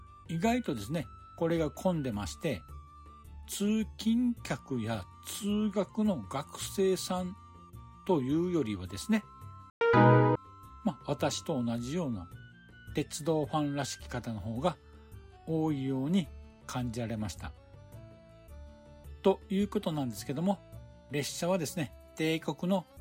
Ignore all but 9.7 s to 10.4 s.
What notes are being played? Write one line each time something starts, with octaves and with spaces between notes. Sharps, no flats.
A#4
B2 G#3 D#4 G#4 B4